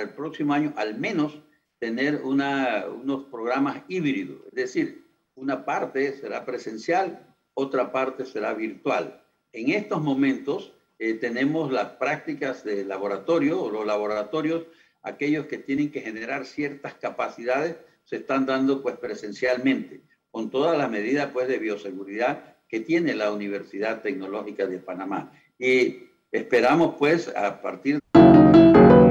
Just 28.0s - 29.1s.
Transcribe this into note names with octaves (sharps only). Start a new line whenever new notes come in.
D#2 C#3 F#3 E4
D#4
E4
D#2 C#3 F#3 G#4
B4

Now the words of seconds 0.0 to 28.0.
el próximo año al menos tener unos programas híbridos. Es decir, una parte será presencial, otra parte será virtual. En estos momentos, eh, tenemos las prácticas de laboratorio o los laboratorios, aquellos que tienen que generar ciertas capacidades, se están dando pues presencialmente, con todas las medidas pues de bioseguridad que tiene la Universidad Tecnológica de Panamá. Y esperamos pues a partir